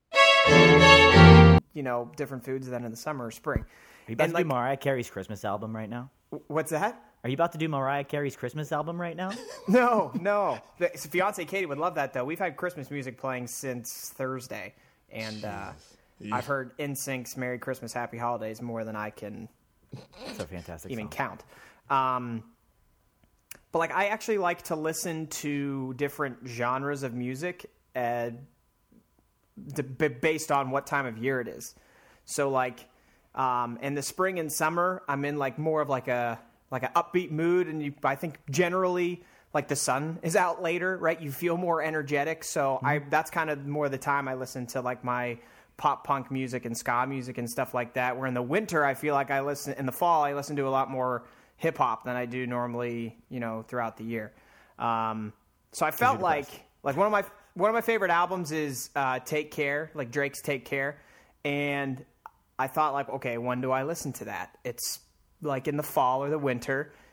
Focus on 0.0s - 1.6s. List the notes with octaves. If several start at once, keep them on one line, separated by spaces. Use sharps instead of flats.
C#5 E5
E2 D3 F3 A4 C#5
A4 C#5
F2 E3 A#3 G4 A#4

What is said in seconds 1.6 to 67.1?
you know different foods than in the summer or spring. Are you about And, to like, do Mariah Carey's Christmas album right now? what's that? Are you about to do Mariah Carey's Christmas album right now? No, no. The fiance Katie would love that though. We've had Christmas music playing since Thursday, and uh, I've heard NSYNC's "Merry Christmas, Happy Holidays" more than I can It's a fantastic even song. count. Um, but like, I actually like to listen to different genres of music, uh, d- b- based on what time of year it is. So like um, in the spring and summer, I'm in like more of like a like an upbeat mood, and you, I think generally like the sun is out later, right? You feel more energetic. So I that's kind of more the time I listen to like my pop punk music and ska music and stuff like that. Where in the winter, I feel like I listen in the fall, I listen to a lot more hip hop than I do normally, you know, throughout the year. Um, so I felt like like one of my one of my favorite albums is uh, Take Care, like Drake's Take Care, and I thought like, okay, when do I listen to that? It's like in the fall or the winter,